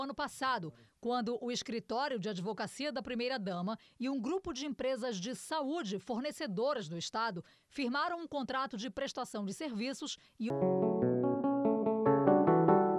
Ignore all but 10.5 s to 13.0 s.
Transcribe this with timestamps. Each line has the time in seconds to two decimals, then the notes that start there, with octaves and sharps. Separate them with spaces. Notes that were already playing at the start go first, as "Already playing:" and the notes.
Already playing: C#3 C#4 E4
10.62 F#3
10.82 A3
11.02 B2
11.23 C#4
11.44 C#4
11.65 A3
11.86 A3
12.06 C#3 A4 C#5
12.27 G3 D4 F#4
12.47 E3 F#4 A4
12.68 G3 F#4 A4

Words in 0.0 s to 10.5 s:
ano passado, quando o escritório de advocacia da primeira-dama e um grupo de empresas de saúde fornecedoras do Estado firmaram um contrato de prestação de serviços e